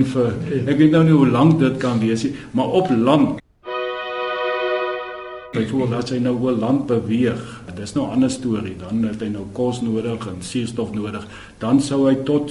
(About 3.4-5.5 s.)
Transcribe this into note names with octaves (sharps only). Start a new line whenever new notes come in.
F#4 B4 D#5